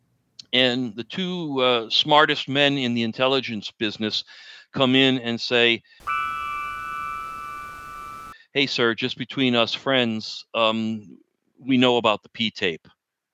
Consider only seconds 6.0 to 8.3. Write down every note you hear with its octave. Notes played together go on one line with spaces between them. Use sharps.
D6 E6 F#6 D7 E7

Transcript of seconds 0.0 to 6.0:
and the two uh, smartest men in the intelligence business come in and say,